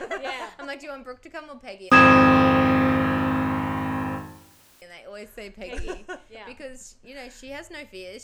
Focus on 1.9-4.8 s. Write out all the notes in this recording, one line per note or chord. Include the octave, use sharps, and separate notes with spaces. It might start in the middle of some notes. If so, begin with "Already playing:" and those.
G#1 F2 C4 D#6 G#6 E7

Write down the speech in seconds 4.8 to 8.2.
And they always say Peggy. Yeah. Because, you know, she has no fears.